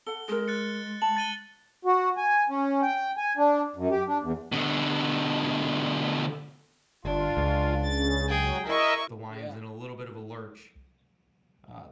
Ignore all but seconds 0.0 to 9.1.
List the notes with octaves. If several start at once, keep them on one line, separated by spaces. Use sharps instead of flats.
A4 F#5 G7
G#3 G#4 A#4
F#6 A6 C#7
A5 F#7
A6 D#7 G7
F#4
G#5
C#4
G5
G#5
D4
F#2
G4
D4
E2
B2 D3
G1 D4 F4
C#2
C#3 A6
F#3 G#4 G5
E4 A#4 D#5 E5 C#6